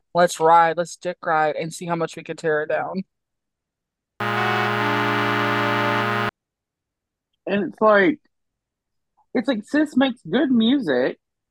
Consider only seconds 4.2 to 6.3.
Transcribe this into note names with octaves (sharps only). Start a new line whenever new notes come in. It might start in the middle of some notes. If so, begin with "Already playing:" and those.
Already playing: A#2 G#3
F#4
D4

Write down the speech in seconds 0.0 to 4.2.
Let's ride, let's dick ride and see how much we can tear her down.